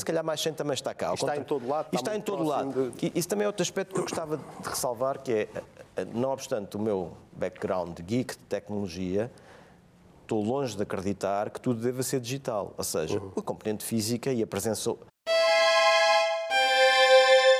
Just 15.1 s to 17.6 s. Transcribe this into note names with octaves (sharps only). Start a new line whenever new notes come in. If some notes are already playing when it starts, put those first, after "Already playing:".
E5 G#5 C6
C5 G5 A6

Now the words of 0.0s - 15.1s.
e se calhar mais 100 também está cá. E está em todo lado. Está, está em todo lado. De... Isso também é outro aspecto que eu gostava de ressalvar, que é, não obstante o meu background geek de tecnologia, estou longe de acreditar que tudo deva ser digital. Ou seja, uhum. a componente física e a presença,